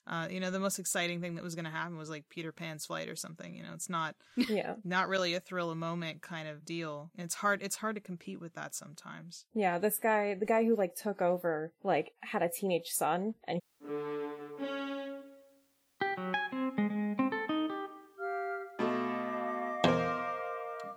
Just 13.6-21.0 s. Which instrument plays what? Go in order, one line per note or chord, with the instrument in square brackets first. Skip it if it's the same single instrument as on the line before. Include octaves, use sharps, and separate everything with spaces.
[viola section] D3
C#4
[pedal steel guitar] G4
F#3
G#5
C4
G#3
G#3
C4
A4
D#4
G4
[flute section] G4 F5 F6
[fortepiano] B2 A3 A4 [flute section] D#5 F5 D6
[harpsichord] E2 [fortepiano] A#4 C5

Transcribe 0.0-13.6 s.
Uh, you know, the most exciting thing that was going to happen was like Peter Pan's flight or something. You know, it's not Yeah. not really a thrill a moment kind of deal. It's hard it's hard to compete with that sometimes. Yeah, this guy, the guy who like took over, like had a teenage son and